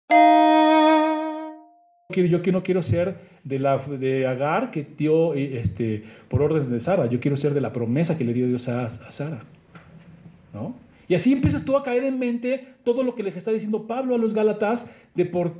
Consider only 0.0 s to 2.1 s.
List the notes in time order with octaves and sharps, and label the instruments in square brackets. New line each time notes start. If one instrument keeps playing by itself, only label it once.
[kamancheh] D#4 [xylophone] F5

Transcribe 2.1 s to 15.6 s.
quiero, yo no quiero ser de la de Agar que dio este, por orden de Sara. Yo quiero ser de la promesa que le dio Dios a, a Sara. ¿No? Y así empiezas tú a caer en mente todo lo que les está diciendo Pablo a los Gálatas de por